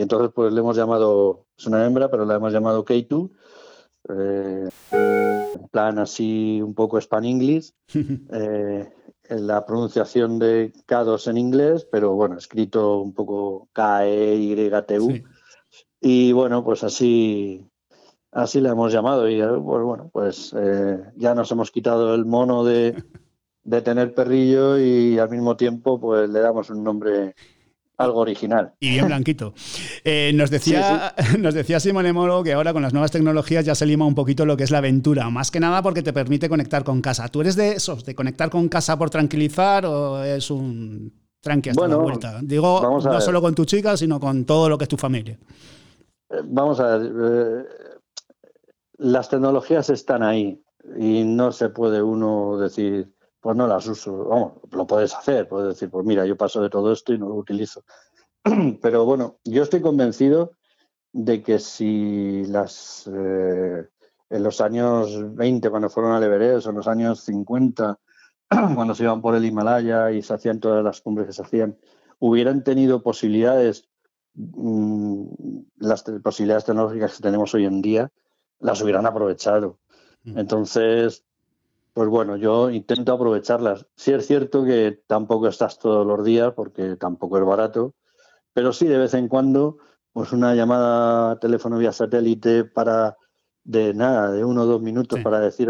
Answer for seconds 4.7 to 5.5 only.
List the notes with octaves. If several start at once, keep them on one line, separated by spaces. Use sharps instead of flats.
G#2 G#4 A#4 F#5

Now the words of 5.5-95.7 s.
en plan así un poco span English, eh, en la pronunciación de K2 en inglés, pero bueno, escrito un poco K-E-Y-T-U. Y bueno, pues así, así la hemos llamado y pues bueno, pues ya nos hemos quitado el mono de de tener perrillo y al mismo tiempo pues le damos un nombre algo original. Y bien blanquito. Eh, nos, decía, nos decía Simone Moro que ahora con las nuevas tecnologías ya se lima un poquito lo que es la aventura, más que nada porque te permite conectar con casa. ¿Tú eres de esos, de conectar con casa por tranquilizar o es un tranqui hasta la vuelta? Digo, no solo con tu chica, sino con todo lo que es tu familia. Vamos a ver, eh, las tecnologías están ahí y no se puede uno decir pues no las uso. Vamos, lo puedes hacer, puedes decir, pues mira, yo paso de todo esto y no lo utilizo. Pero bueno, yo estoy convencido de que si las eh, en los años 20, cuando fueron al Everest, o en los años 50, cuando se iban por el Himalaya y se hacían todas las cumbres que se hacían, hubieran tenido posibilidades, las posibilidades tecnológicas que tenemos hoy en día, las hubieran aprovechado. Mm. Entonces, pues bueno, yo intento aprovecharlas. Sí es cierto que tampoco estás todos los días porque tampoco es barato, pero sí de vez en cuando, pues una llamada teléfono vía satélite para de nada, de uno o dos minutos para decir,